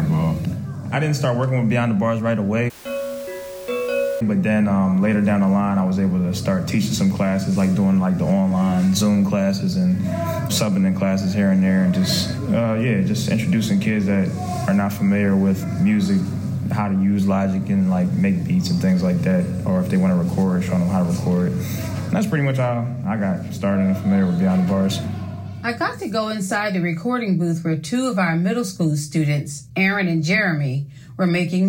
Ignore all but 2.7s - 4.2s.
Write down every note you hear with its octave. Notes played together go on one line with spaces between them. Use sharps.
B3 C#5
F#4
B3 B4
C#5